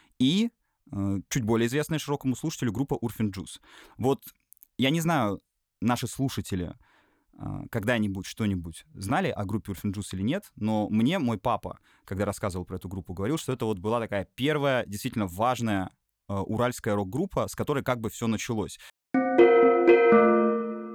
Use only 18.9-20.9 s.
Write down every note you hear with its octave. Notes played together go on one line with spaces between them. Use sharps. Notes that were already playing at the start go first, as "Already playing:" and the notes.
C4
F4 A#4
C4
F4 A#4
A3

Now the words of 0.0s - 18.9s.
и э, чуть более известная широкому слушателю группа Урфин Джуз. Вот я не знаю, наши слушатели э, когда-нибудь что-нибудь знали о группе Урфин Джуз или нет, но мне мой папа, когда рассказывал про эту группу, говорил, что это вот была такая первая действительно важная уральская рок-группа, с которой как бы все началось.